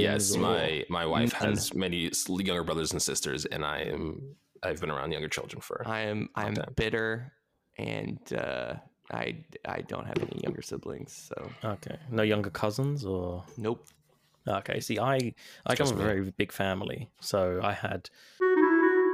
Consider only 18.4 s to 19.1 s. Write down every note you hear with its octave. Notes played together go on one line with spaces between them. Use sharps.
F#4
D#4
E4
F#4